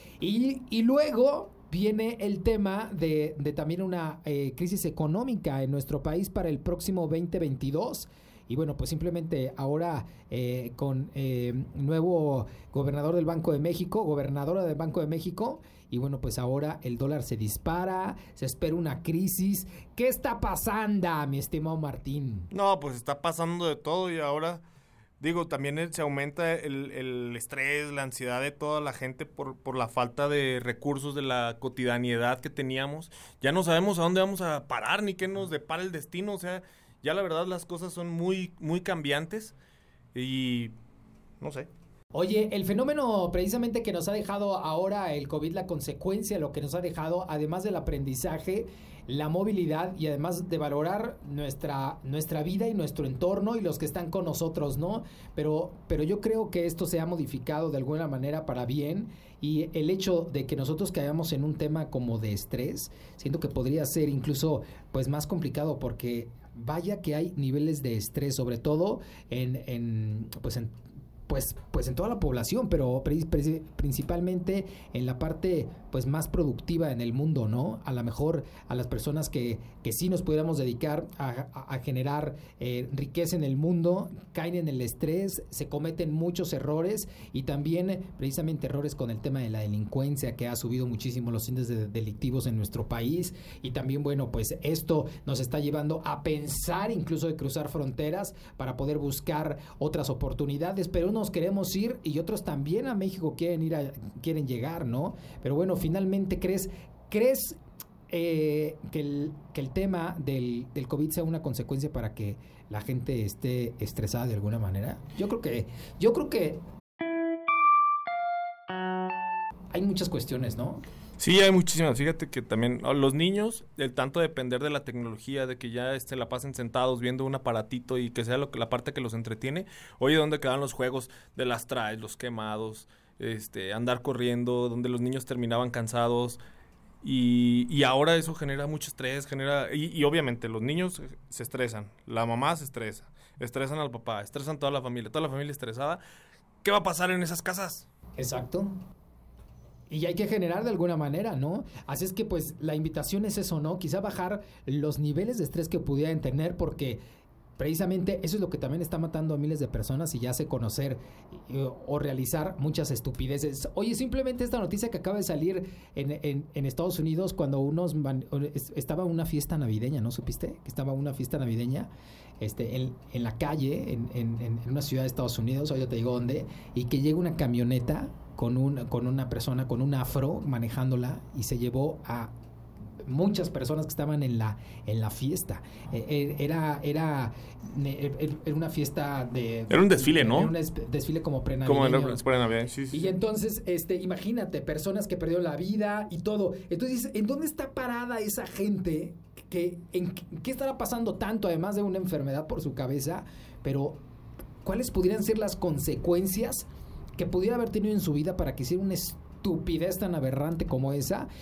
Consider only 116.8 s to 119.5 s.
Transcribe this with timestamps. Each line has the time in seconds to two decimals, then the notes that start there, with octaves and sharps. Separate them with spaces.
117.01 E4
117.48 D6
118.07 F5
118.70 F#3
119.10 A5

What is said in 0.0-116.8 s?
Y, y luego viene el tema de, de también una eh, crisis económica en nuestro país para el próximo 2022. Y bueno, pues simplemente ahora eh, con eh, nuevo gobernador del Banco de México, gobernadora del Banco de México, y bueno, pues ahora el dólar se dispara, se espera una crisis. ¿Qué está pasando, mi estimado Martín? No, pues está pasando de todo y ahora... Digo, también se aumenta el, el, estrés, la ansiedad de toda la gente por, por la falta de recursos de la cotidianidad que teníamos. Ya no sabemos a dónde vamos a parar ni qué nos depara el destino. O sea, ya la verdad las cosas son muy, muy cambiantes y no sé. Oye, el fenómeno precisamente que nos ha dejado ahora el COVID, la consecuencia, lo que nos ha dejado, además del aprendizaje, la movilidad y además de valorar nuestra, nuestra vida y nuestro entorno y los que están con nosotros, ¿no? Pero, pero yo creo que esto se ha modificado de alguna manera para bien y el hecho de que nosotros caigamos en un tema como de estrés, siento que podría ser incluso pues más complicado porque vaya que hay niveles de estrés, sobre todo en, en pues en pues, pues en toda la población, pero principalmente en la parte pues más productiva en el mundo, ¿no? A lo mejor a las personas que, que sí nos pudiéramos dedicar a, generar eh, riqueza en el mundo, caen en el estrés, se cometen muchos errores y también precisamente errores con el tema de la delincuencia que ha subido muchísimo los índices delictivos en nuestro país y también bueno pues esto nos está llevando a pensar incluso de cruzar fronteras para poder buscar otras oportunidades, pero unos queremos ir y otros también a México quieren ir a, quieren llegar, ¿no? Pero bueno, finalmente crees, crees eh, que, el, que el tema del, del COVID sea una consecuencia para que la gente esté estresada de alguna manera. Yo creo que, yo creo que